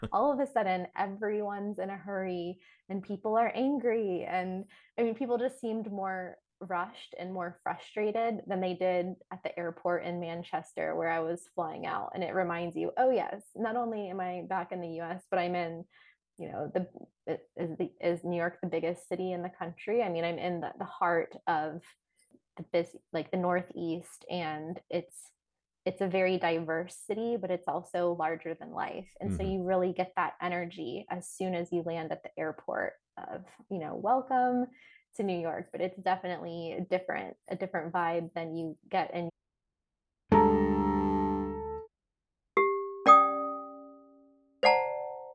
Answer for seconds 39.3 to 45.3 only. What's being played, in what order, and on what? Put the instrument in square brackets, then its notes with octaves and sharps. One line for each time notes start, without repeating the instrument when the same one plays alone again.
[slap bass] D2 G#3 [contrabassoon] G2 [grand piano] A4 A#5
[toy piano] G4
C#4 D5 G5 D#6
C5 D5 F#5 A5 A#5